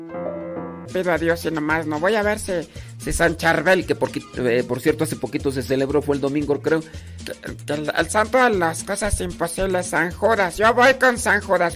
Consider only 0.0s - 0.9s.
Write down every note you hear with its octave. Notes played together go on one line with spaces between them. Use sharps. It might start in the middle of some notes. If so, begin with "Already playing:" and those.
Already playing: E3
C5
F2
D5
E3
C5
F2 B4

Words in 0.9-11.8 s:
pido a Dios y nomás no voy a ver si, San Charbel, que por, eh, por cierto hace poquito se celebró, fue el domingo creo, el, santo de las cosas imposibles, San Judas. Yo voy con San Judas